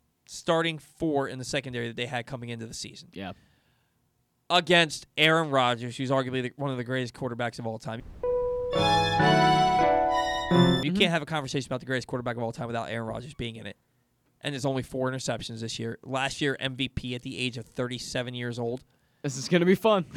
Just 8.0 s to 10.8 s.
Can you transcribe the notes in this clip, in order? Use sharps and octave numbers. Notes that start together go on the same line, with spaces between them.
B4
G#2 E3 C#5 G#5 A6
D#3 F#3 A3 E4 F#5 F#6 A6
D4 E4 B4 F#5
B5 A#6
C3 F3 F#3 A6